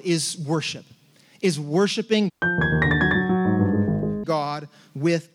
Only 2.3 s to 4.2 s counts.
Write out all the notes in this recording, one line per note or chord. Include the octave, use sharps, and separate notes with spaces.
F3 G6
D#2 G#6
D#2
D3 A#6
A6
F#3 G#6
F#3 A6
F#3
G#2
G2
G#3
G#1
G#3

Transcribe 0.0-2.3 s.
is worship, is worshiping